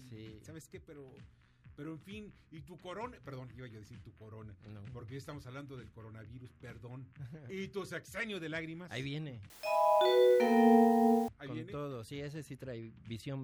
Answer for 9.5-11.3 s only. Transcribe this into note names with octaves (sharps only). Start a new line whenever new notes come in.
D#5 E5 G#5 B5
F#4 B4
A#3 B3 A4 A#4 F5 G5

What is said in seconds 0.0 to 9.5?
Sí. ¿Sabes qué? Pero, pero en fin, y tu corona, perdón, iba yo a decir tu corona, No. porque ya estamos hablando del coronavirus, perdón. Y tu sexenio de lágrimas. Ahí viene,